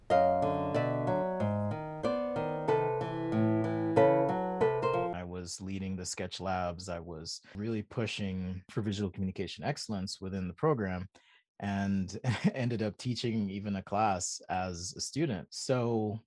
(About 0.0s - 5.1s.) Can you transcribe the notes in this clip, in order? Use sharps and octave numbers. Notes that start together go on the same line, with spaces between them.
F#2 D#5 F5
D3
B2 D5 E5
F#3
G#2
D#3
B3 C5 D5
D#3
C3 A4 B4
E3
A2
E3
C#3 A4 B4
F#3
C3 A4 B4
A#4 C5
F3